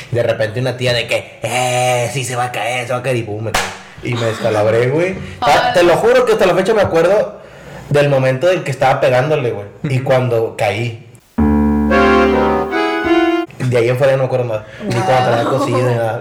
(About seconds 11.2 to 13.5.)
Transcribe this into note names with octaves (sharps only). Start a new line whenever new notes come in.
D2
C4 F4 G4 C5 C#5
D#3 F#3 B3
E4 G#4 F#5
E4 F4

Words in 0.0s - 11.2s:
De repente una tía de que, eh, sí se va a caer, se va a caer. Y me caí. Y me descalabré, güey. Ah, te lo juro que hasta la fecha me acuerdo del momento en que estaba pegándole, güey. Y cuando caí.